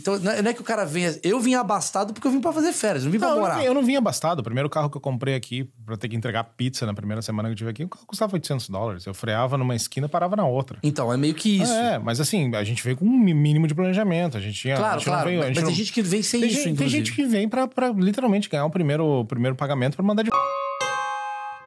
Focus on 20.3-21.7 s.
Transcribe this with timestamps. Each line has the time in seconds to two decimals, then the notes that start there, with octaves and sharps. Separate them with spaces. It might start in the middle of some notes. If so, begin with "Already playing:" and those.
20.32 C#5 C6 C#6 D#6
20.81 C5 G#5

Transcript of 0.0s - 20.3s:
Então, não é que o cara venha. Eu vim abastado porque eu vim pra fazer férias, não vim pra não, morar. Eu não, vim, eu não vim abastado. O primeiro carro que eu comprei aqui pra ter que entregar pizza na primeira semana que eu tive aqui, o carro custava 800 dólares. Eu freava numa esquina e parava na outra. Então, é meio que isso. É, mas assim, a gente veio com um mínimo de planejamento. A gente tinha. Claro, gente claro. Veio, mas não... tem gente que vem sem tem isso, gente, inclusive. Tem gente que vem pra, pra literalmente ganhar o primeiro, primeiro pagamento pra mandar de